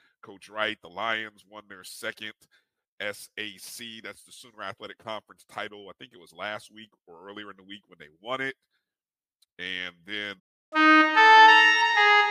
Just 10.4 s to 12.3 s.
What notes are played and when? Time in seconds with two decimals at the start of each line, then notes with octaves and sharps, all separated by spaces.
10.74 D#4
11.16 A4
11.47 A#5
11.96 G#4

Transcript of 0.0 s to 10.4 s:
Coach Wright. The Lions won their second SAC. That's the Sooner Athletic Conference title. I think it was last week or earlier in the week when they won it. And then,